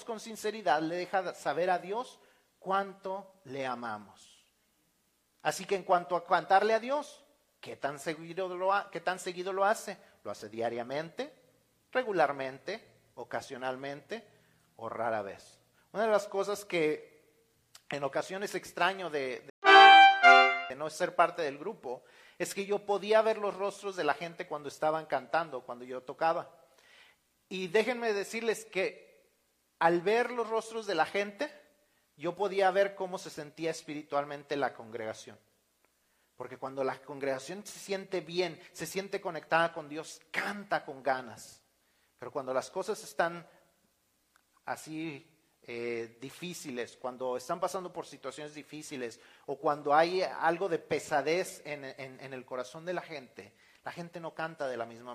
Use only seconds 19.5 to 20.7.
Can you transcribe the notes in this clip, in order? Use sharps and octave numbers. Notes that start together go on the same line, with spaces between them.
A3 E4 G4 G5
C4 G4 F5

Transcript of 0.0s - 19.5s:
con sinceridad le deja saber a Dios cuánto le amamos. Así que en cuanto a cantarle a Dios, ¿qué tan seguido lo, hace? ¿Lo hace diariamente, regularmente, ocasionalmente o rara vez? Una de las cosas que en ocasiones extraño de,